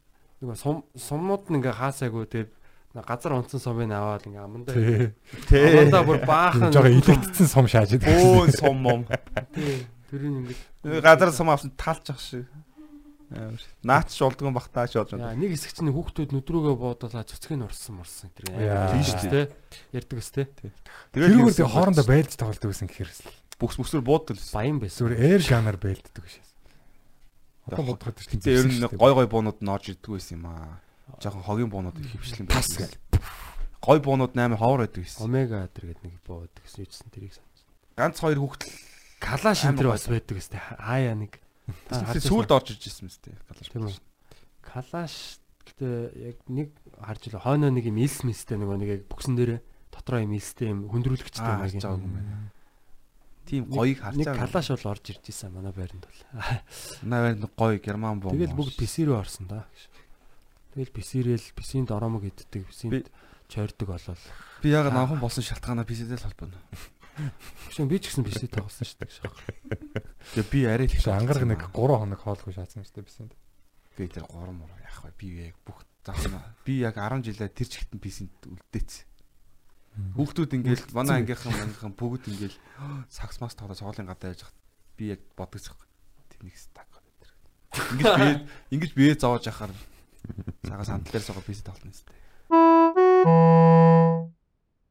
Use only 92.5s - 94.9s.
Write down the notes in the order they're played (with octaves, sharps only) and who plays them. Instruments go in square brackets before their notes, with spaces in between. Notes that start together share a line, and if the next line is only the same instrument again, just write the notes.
[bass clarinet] E4
F#4
E3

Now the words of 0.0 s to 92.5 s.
нөгөө сум сумнууд нь ингээ хаасаагүй тэгээд газар унтсан сумыг аваад ингээ амандаа. Тий. Амандаа бүр баахан. Жага илэгдсэн сум шааж идэг. Бөөн сум мом. Тийм. Тэрийг ингээ Газар сум авсан талж ах шиг. Амар. Наач шулдган бах тааш болж байна. нэг хэсэг чинь хүүхдүүд нүдрүүгээ буудалаа цэцгийг орсон морсон тэр. Яа. Тийм шүү дээ. Ярддаг өстэй. Тэрүүгээр тэг хоорондоо байлж тоглолдог гэсэн гэхээр бүкс бүксээр бууддаг л. Баян байсан. зүгээр air gunner байлддаг шээс. Одоо бодоход тэр чинь Тэгээ ер нь гой гой буунууд нь орж ирдэг байсан юм аа. Жохон хогийн буунууд их хөвчлэн тас байсан. Гой буунууд 8 ховор байдаг байсан. Омега тэр гэдэг нэг буудаг гэсэн үчсэн тэрийг сан. Ганц хоёр хүүхдэл Калаш энэ Амар бас байдаг өстэй. Хаяа нэг. Сүүлд орж ирж ирсэн мэт. Тийм үү. Калаш гэдэг яг нэг харж илээ хойноо нэг юм илс мистэй нөгөө нэг яг бүксэн дээрээ дотроо юм илстэй юм хөндрүүлэгчтэй юм харж байгаа юм байна. тийм гоёг харж Нэг байгаа. калаш бол орж ирж исэн манай байранд бол. Наваар гоё герман бом. Тэгэл бүгд PC рүү орсон да. Тэгэл PC-рэл PC-нд оромог иддэг, PC-нд чойрдог болол. Би яг намхан болсон шалтгаанаа PC-тэй л холбооно. Шин би ч гэсэн PC тоглосон шүү дээ. Тэгээ би арай л Тэг ангараг нэг 3 хоног хоолгүй шаацсан шүү дээ бисэнд. би тэр 3 мөр яах вэ? Би яг бүх заахна. Би яг 10 жилээ тэр чигтэн PC-нд үлдээц. Хүүхдүүд ингээл манай ангийнхан мангийнхан бүгд ингээл сакс мас тоглоо цоолын гадаа яж хат би яг бодгоцох. Тэнийг стак гэдэг. Ингэж би ингэж бие зоож яхаар цагаа сандал дээр суугаад PC тоглоно юм.